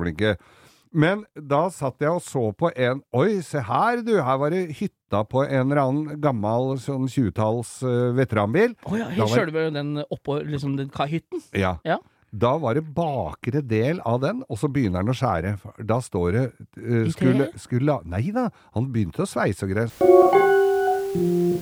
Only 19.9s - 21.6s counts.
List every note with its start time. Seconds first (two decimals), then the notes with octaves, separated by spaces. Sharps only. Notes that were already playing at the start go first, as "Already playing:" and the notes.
20.01 F4 F#4 C#5
20.33 G4 F#5 G5
21.15 F3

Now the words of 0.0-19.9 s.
flinke. Men da satt jeg og så på en Oi, se her du, her var det hytta på en eller annen gammel sånn 20-talls eh, veteranbil. Å ja, Da helt sjølve den oppå liksom den hytten? Ja. Ja. Da var det bakre del av den, og så begynner han å skjære. Da står det uh, skulle, skulle, Nei da, han begynte å sveise og greier.